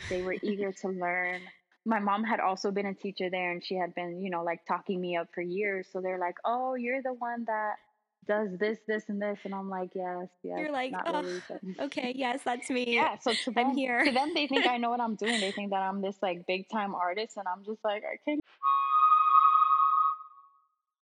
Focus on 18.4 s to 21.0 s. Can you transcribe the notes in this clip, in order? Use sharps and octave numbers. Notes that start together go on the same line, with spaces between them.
C#6 D#6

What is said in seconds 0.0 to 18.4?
They were eager to learn. My mom had also been a teacher there and she had been, you know, like talking me up for years. So they're like, oh, you're the one that does this, this, and this, and I'm like, yes, yes. You're like, oh, really, okay, yes, that's me. Yeah, so to them, I'm here. to them, they think I know what I'm doing. They think that I'm this like big time artist, and I'm just like, I can't